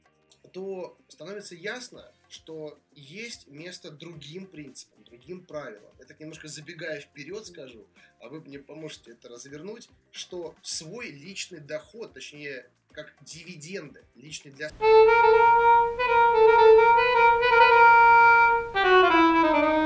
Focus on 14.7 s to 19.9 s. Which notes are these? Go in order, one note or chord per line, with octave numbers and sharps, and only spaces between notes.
A4
A#4
A4
A#4
A#4
B4
A#4
A4
A#4
A4
A#4
B4
A#4
B4
A#4
B4
A#4
G4
F#4
F4
E4
E4
D#4
D4
D#4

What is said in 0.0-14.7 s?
то становится ясно, что есть место другим принципам, другим правилам. Это немножко забегая вперед скажу, а вы мне поможете это развернуть, что свой личный доход, точнее, как дивиденды, личный для